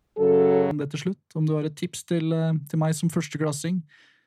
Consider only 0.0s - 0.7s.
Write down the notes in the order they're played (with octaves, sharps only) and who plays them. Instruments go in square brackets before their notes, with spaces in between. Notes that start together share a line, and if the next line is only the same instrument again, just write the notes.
[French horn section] F#2 C#3 F#3 A4